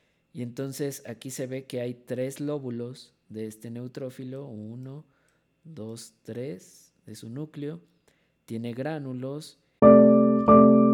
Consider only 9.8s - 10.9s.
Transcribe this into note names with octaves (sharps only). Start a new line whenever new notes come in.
C3 A3 D5 D6
C3 A3 D5 D6